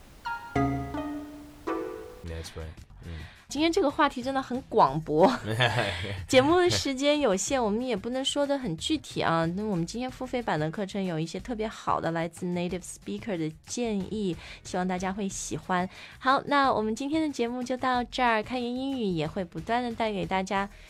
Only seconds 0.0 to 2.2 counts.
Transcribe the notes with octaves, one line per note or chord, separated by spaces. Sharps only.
G#5 A#5 F6
D2 C3 C#4 G#4 F5 B6
D4 D#5
E4 F#4 G4 A4 B4